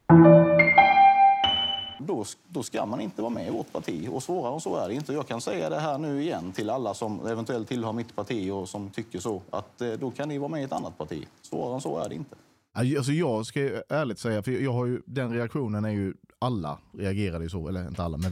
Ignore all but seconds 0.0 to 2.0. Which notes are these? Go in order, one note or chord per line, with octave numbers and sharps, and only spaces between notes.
E3
D5
C7
G5
F#7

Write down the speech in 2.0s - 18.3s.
då, då ska man inte vara med i vårt parti. Och svårare än så är det inte. Jag kan säga det här nu igen till alla som eventuellt tillhör mitt parti och som tycker så, att eh, då kan ni vara med i ett annat parti. Svårare än så är det inte. Alltså jag ska ärligt säga, för jag har ju, den reaktionen är ju, alla reagerade ju så, eller inte alla, men